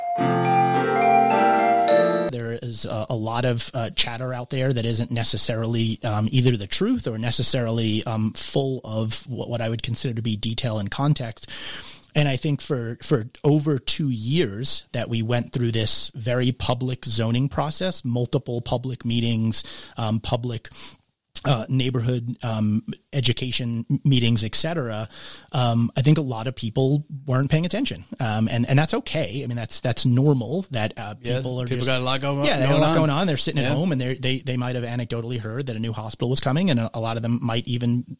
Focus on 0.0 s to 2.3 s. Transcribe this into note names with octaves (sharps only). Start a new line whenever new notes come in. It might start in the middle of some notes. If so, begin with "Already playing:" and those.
Already playing: F5
C3 F3 A3
G5
A3 C4 G4 A#4
F5
G5
G3 A#3 E4 G4 A#4 A5
F5
F3 A#3 E4 A4 D5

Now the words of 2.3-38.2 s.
There is a, a lot of uh, chatter out there that isn't necessarily um, either the truth or necessarily um, full of what, what I would consider to be detail and context. And I think for, for over two years that we went through this very public zoning process, multiple public meetings, um, public uh, neighborhood um, education meetings, etc. Um, I think a lot of people weren't paying attention, um, and and that's okay. I mean, that's that's normal. That uh, people yeah, are people just, got a lot going. On. Yeah, they have a lot on. going on. They're sitting yeah. at home, and they they they might have anecdotally heard that a new hospital was coming, and a, a lot of them might even